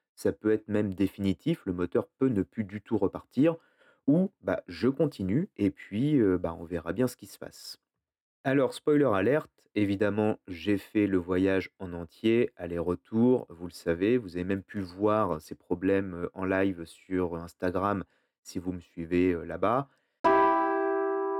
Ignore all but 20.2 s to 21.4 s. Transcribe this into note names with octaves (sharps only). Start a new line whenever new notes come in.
E4 G4